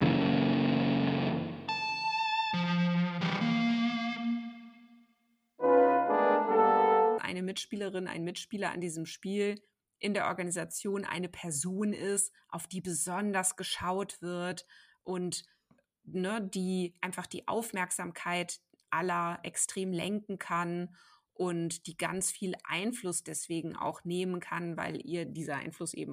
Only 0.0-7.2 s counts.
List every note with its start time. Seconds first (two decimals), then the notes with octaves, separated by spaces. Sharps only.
0.01 F#1 C#3 E3 A#3
1.69 A5
2.54 F3
3.21 E3 G3
3.41 A#3
5.61 E2 C#4 D#4 F4 B4
6.08 G#3 A3 B3 D4 G#4 A#4
6.48 G3 A#3 B3 A4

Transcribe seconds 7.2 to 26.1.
eine Mitspielerin, ein Mitspieler an diesem Spiel in der Organisation eine Person ist, auf die besonders geschaut wird und ne, die einfach die Aufmerksamkeit aller extrem lenken kann und die ganz viel Einfluss deswegen auch nehmen kann, weil ihr dieser Einfluss eben